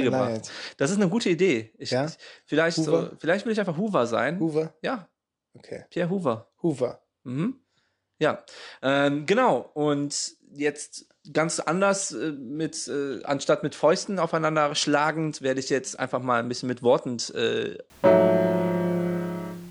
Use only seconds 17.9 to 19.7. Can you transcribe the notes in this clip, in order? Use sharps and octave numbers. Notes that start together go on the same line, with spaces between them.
G#2 F3 F#3 A3 C#5 E5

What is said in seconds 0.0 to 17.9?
gebracht. leid. Das ist eine gute Idee. Ich, Ja? ich, vielleicht, so, Hoover? vielleicht will ich einfach Hoover sein. Hoover. Ja, Okay. Pierre Hoover. Hoover. Mhm. Ja, ähm, genau. Und jetzt ganz anders äh, mit, äh, anstatt mit Fäusten aufeinander schlagend, werde ich jetzt einfach mal ein bisschen mit Worten, äh,